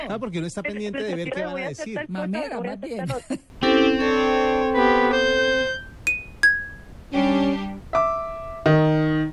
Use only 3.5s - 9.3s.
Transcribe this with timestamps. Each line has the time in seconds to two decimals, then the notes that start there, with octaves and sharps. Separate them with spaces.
3.63 C4 C#4 E4 G4 A4
4.01 D4 A4 C#5
4.75 B3 G4 B4
5.13 C5 G6
6.07 D#7
6.43 G#6
7.13 G3 C#4 D4 G4
7.93 E5 D6
8.66 D#3